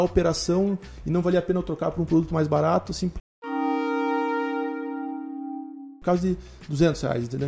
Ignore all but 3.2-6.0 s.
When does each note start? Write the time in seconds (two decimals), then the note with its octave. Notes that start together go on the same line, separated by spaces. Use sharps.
3.44 C#4 D#4 A#4 G5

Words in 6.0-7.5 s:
causa de 200 reais, entendeu?